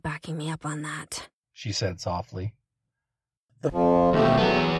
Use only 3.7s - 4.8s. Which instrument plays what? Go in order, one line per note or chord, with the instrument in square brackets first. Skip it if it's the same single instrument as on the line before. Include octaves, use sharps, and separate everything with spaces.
[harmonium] F2 F3
[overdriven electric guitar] D#2 B2 [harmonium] A3 G4
[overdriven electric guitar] E2 B3 [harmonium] F#3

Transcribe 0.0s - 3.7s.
backing me up on that, she said softly. The